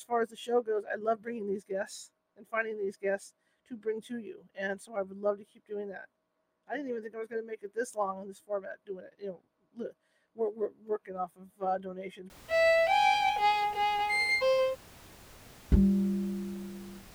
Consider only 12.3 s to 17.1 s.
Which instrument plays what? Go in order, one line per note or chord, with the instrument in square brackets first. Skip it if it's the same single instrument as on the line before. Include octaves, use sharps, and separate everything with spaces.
[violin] E5
G5 G#5
G#4
G#4
C7
C5
[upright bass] G3 F4